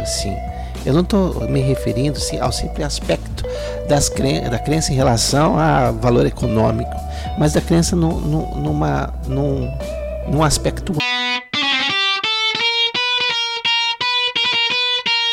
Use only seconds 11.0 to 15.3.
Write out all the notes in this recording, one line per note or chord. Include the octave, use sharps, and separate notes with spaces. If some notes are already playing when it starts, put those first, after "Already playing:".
Already playing: B3
D4
C#4
C4
C#4
G4
A4
A4
A#4
B4
B4
A#4
A#4
B4
A#4
B4
A#4
B4
A#4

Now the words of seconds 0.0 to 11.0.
assim. Eu não estou me referindo sim, ao simples aspecto cren da crença em relação a valor econômico, mas da crença no, no, numa, num, num aspecto